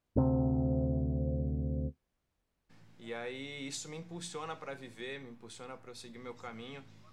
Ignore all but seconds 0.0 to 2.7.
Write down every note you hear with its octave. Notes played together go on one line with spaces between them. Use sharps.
D2 C3 C4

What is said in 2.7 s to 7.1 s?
E aí isso me impulsiona para viver, me impulsiona para eu seguir meu caminho.